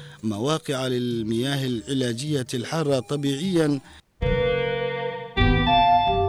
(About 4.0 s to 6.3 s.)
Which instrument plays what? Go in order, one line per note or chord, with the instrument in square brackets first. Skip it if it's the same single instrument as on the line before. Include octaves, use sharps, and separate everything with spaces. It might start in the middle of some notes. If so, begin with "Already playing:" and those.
[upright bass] C#3 F#3 [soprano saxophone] A#3 [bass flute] B4
[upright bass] G#1 D#3 [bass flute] B3 [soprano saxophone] G4
[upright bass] C#3 [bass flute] F5 [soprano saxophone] A5
[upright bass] F#2 [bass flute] G4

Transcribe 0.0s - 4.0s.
مواقع للمياه العلاجية الحارة طبيعيا